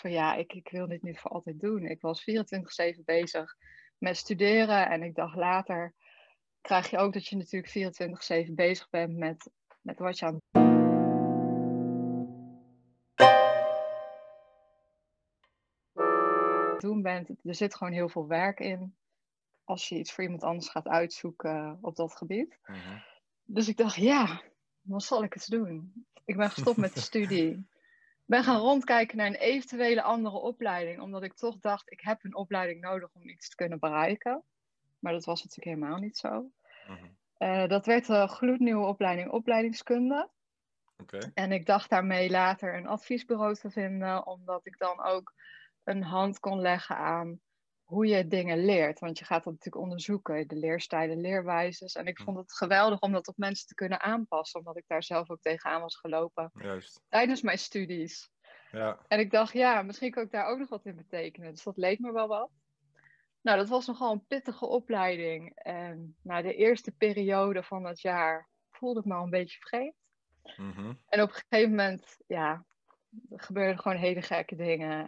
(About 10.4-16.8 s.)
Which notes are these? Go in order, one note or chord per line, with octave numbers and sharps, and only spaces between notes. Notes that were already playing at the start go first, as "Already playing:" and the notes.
B2 F3 A#3 B3 D#4 F4
C5 D5 D#5 G5 C6
E3 F#3 F4 G#4 A4 D5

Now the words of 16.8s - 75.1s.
doen bent. Er zit gewoon heel veel werk in als je iets voor iemand anders gaat uitzoeken op dat gebied. Mhm. Dus ik dacht, ja, wat zal ik eens doen? Ik ben gestopt met de studie. Ik ben gaan rondkijken naar een eventuele andere opleiding, omdat ik toch dacht, ik heb een opleiding nodig om iets te kunnen bereiken. Maar dat was natuurlijk helemaal niet zo. Mhm. Eh, dat werd een gloednieuwe opleiding opleidingskunde. En ik dacht daarmee later een adviesbureau te vinden, omdat ik dan ook een hand kon leggen aan hoe je dingen leert. Want je gaat dat natuurlijk onderzoeken, de leerstijlen, leerwijzes. En ik vond het geweldig om dat op mensen te kunnen aanpassen, omdat ik daar zelf ook tegenaan was gelopen Juist. tijdens mijn studies. Ja. En ik dacht, ja, misschien kan ik daar ook nog wat in betekenen. Dus dat leek me wel wat. Nou, dat was nogal een pittige opleiding. En na de eerste periode van dat jaar voelde ik me al een beetje vreemd. Mhm. En op een gegeven moment, ja, er gebeurden gewoon hele gekke dingen.